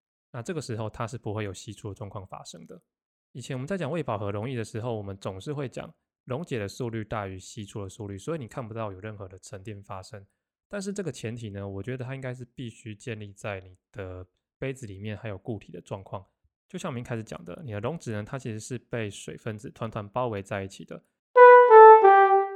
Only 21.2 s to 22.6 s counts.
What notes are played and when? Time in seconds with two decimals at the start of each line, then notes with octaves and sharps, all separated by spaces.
21.37 B4
21.70 A4
22.03 G4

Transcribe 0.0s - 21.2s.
那这个时候它是不会有析出的状况发生的。以前我们在讲未饱和溶液的时候，我们总是会讲溶解的速率大于析出的速率，所以你看不到有任何的沉淀发生。但是这个前提呢，我觉得它应该是必须建立在你的杯子里面还有固体的状况。就像我们一开始讲的，你的溶质呢，它其实是被水分子团团包围在一起的，